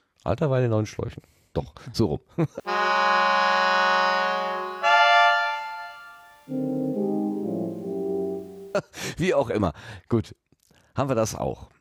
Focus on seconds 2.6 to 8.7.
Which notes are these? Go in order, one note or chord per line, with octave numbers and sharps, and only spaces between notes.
F#3 G#3
D5 F5 A5
D3 D#3 F#3 C4
G#3 D#4 G4
A2 F3 G3 C#4 E4 F4
F#2 E4 F#4 G4